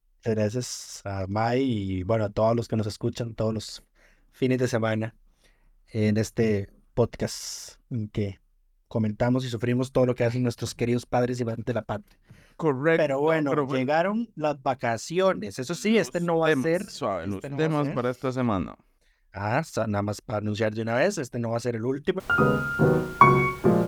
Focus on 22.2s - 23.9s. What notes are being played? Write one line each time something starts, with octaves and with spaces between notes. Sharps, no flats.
F6
D#2 C#3 G#3 B3 D#6
D#2 D#3 F#3 B3
C#2 B2 F#3 C#6
A#2 F3 G#3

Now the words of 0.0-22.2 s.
Gracias a May y bueno, a todos los que nos escuchan todos los fines de semana en este podcast en que comentamos y sufrimos todo lo que hacen nuestros queridos padres y de la patria. Correcto. Pero bueno, llegaron las vacaciones. Eso sí, este no va a ser. Suave, los este temas para esta semana. Ah, nada más para anunciar de una vez, este no va a ser el último